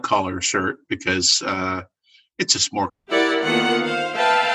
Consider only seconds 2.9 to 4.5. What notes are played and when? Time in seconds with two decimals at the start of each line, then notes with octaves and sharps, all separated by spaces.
3.10 E4 G4 A#4 D5 F#5
3.42 D3 D#3 A#3 B3 F4 F#5
3.84 C5 F5
4.16 B4 E5 F5 G5 A5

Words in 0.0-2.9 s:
collar shirt because uh, it's just more